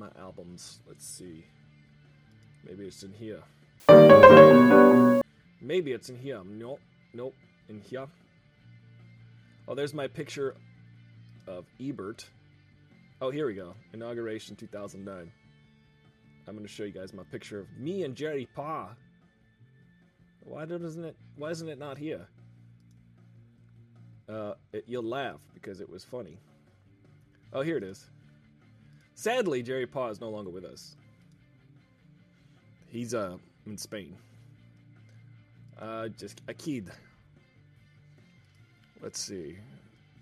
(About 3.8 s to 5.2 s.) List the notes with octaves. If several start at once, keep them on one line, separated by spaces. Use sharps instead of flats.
D#3 G3 A#3 D5
G#2 C#5
C5
D#3 G3 A#3
C#5
B2
G3 B3 D4
B2